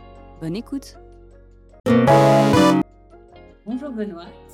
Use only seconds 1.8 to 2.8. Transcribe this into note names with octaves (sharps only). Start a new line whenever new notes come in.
B2 A#3 C4
C#3 G#3 A3 C#4 E4 E5
C#3 F#3 D#4 B4 D5